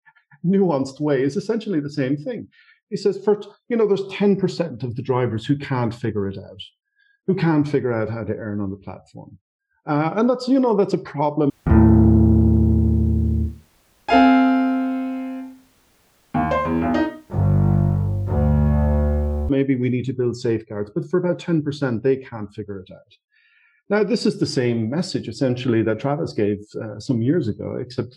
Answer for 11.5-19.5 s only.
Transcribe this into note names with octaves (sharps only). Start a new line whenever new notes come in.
D#2 A2
C4 A4 F5 G#5
D#2
C5
E2
B1
D#4
G1
D2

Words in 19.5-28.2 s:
Maybe we need to build safeguards, but for about 10%, they can't figure it out. Now, this is the same message essentially that Travis gave uh, some years ago, except